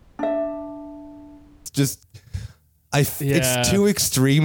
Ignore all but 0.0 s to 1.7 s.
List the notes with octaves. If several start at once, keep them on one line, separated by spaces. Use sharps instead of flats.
D4 E5